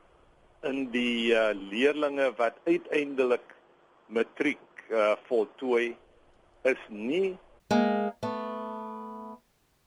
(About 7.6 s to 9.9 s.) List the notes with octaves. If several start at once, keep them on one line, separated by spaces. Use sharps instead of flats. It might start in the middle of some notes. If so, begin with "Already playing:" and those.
G#3 A#3
A3 B3